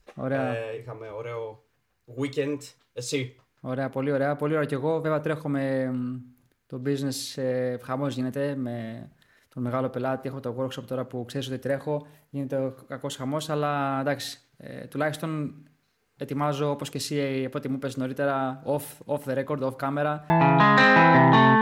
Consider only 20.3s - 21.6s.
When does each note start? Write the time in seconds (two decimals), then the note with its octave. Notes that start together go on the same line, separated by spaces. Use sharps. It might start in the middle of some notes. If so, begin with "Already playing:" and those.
Already playing: E3 A5
20.41 C#3
20.60 G#3
20.78 C4
20.96 E3
21.14 C3
21.33 A3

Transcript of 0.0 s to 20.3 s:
Ωραία. Ε, είχαμε ωραίο weekend. Εσύ; Ωραία, πολύ ωραία. Πολύ ωραία και εγώ. Βέβαια τρέχω με το business. Ε, Χαμός γίνεται με τον μεγάλο πελάτη. Έχω το workshop τώρα που ξέρεις ότι τρέχω. Γίνεται ο κακός χαμός, αλλά εντάξει. Ε, τουλάχιστον ετοιμάζω όπως και εσύ από ό,τι μου είπες νωρίτερα off, off the record, off camera.